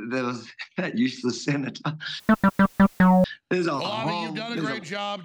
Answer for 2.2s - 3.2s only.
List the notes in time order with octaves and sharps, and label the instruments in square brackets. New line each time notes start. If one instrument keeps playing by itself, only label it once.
[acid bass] A3
G3
G3
G3
F#3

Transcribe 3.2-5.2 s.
There's a Bobby, whole- you've done a great job.